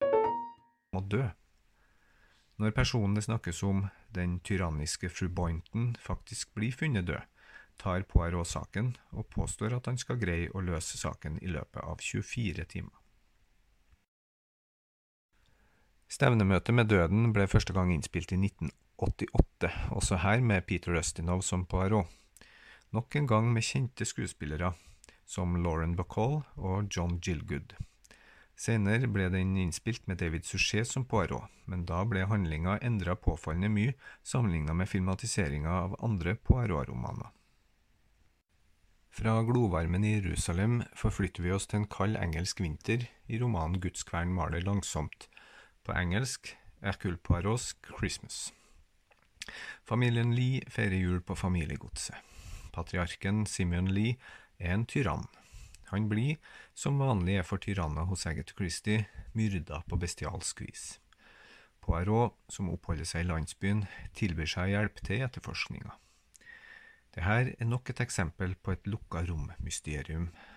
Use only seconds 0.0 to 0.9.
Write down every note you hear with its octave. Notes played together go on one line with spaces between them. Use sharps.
C#5
A4
A#5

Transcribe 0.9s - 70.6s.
må dø? Når personen det snakkes om, den tyranniske fru Boynton, faktisk blir funnet død, tar Poirot saken og påstår at han skal greie å løse saken i løpet av 24 timer. Stevnemøtet med døden ble første gang innspilt i 1980. 88, også her med Peter Rustinov som Poirot. Nok en gang med kjente skuespillere, som Lauren Bacall og John Gilgood. Senere ble den innspilt med David Suchet som Poirot, men da ble handlinga endra påfallende mye sammenligna med filmatiseringa av andre Poirot-romaner. Fra glovarmen i Jerusalem forflytter vi oss til en kald engelsk vinter i romanen Gudskvern maler langsomt, på engelsk Hercule Poirots Christmas. Familien Lie feirer jul på familiegodset. Patriarken Simeon Lie er en tyrann. Han blir, som vanlig er for tyranner hos Agatha Christie, myrda på bestialsk vis. Poirot, som oppholder seg i landsbyen, tilbyr seg hjelp til etterforskninga. Dette er nok et eksempel på et lukka rom-mysterium.